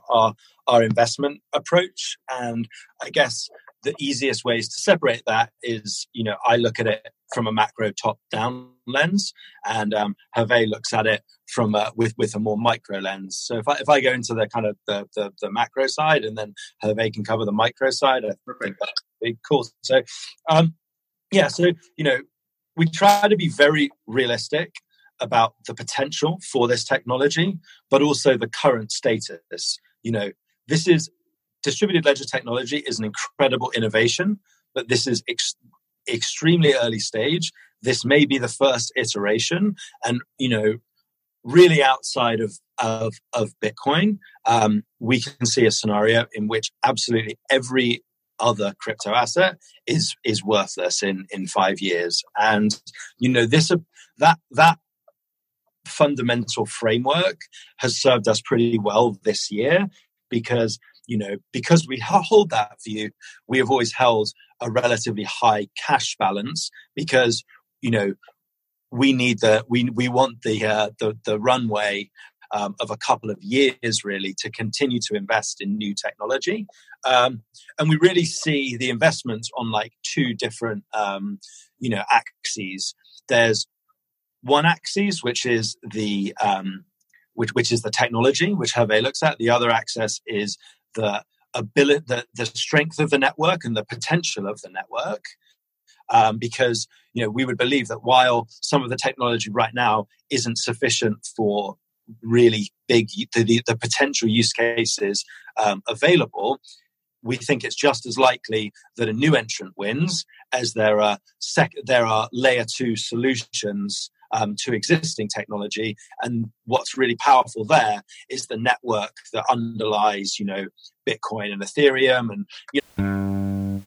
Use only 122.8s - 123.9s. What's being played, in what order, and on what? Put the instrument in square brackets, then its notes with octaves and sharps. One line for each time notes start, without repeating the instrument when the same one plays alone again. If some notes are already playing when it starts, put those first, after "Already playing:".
[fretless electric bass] G2